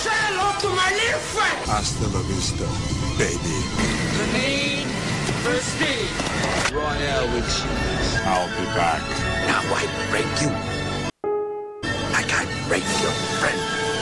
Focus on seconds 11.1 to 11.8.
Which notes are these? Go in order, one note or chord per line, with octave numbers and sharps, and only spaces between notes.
G#4